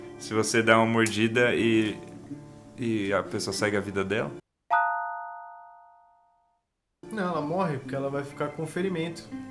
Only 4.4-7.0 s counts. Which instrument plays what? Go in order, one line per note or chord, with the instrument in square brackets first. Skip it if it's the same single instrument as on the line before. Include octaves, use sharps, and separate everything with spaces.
[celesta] F5 A5 A#5 D#6 F#6